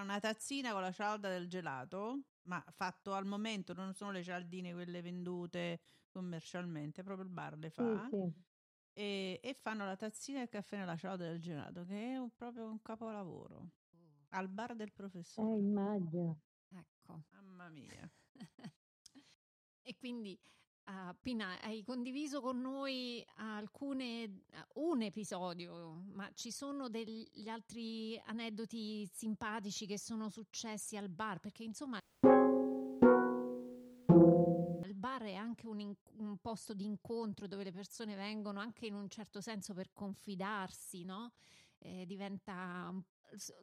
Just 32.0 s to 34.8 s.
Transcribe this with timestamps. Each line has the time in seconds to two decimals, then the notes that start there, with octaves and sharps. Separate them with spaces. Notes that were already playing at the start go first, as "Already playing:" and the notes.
32.24 C4 F#4 G#4 C#5
33.02 B3 F#4 A#4
34.09 E3 F3 G#3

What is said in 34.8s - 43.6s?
il bar è anche un, in- un posto di incontro dove le persone vengono anche in un certo senso per confidarsi, no? Eh, diventa un-